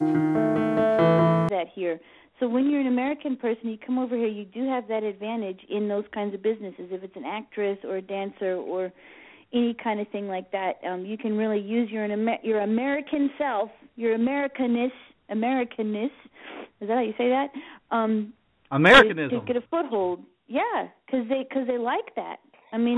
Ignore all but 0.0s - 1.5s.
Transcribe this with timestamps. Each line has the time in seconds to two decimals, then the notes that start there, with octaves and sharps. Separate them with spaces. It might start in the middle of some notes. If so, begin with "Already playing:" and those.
Already playing: D#3 F4
0.15 D#3
0.35 A3
0.56 A3
0.77 A3
0.99 E3
1.19 E3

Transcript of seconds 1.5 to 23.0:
that here. So when you're an American person, you come over here, you do have that advantage in those kinds of businesses. If it's an actress or a dancer or any kind of thing like that, um, you can really use your Amer- your American self, your Americanness, Americanness. Is that how you say that? Um, Americanism. to, to get a foothold. Yeah, because they because they like that. I mean,